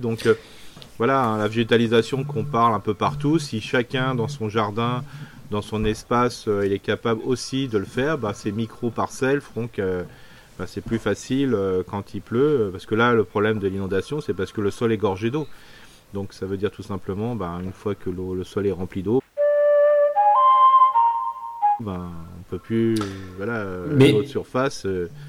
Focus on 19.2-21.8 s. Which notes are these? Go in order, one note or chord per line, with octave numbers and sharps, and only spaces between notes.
D5
G#5
C6
A#5
G#5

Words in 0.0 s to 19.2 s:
Donc euh, voilà, hein, la végétalisation qu'on parle un peu partout, si chacun dans son jardin, dans son espace, euh, il est capable aussi de le faire, bah, ces micro-parcelles feront que bah, c'est plus facile euh, quand il pleut, parce que là, le problème de l'inondation, c'est parce que le sol est gorgé d'eau. Donc ça veut dire tout simplement, ben, une fois que le sol est rempli d'eau,